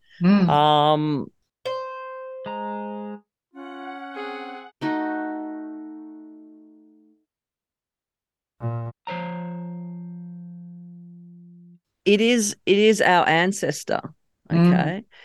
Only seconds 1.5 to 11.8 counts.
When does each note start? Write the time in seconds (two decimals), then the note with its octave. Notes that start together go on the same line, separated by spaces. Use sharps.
1.66 C5
2.46 G#3 A#5
3.54 C#4 F4 F#5
4.15 C4 G#4
4.81 A3 D#4 F#4
8.60 A#2
9.07 F3 C5 C#5 A#5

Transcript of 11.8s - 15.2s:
it is it is our ancestor, Mm. okay,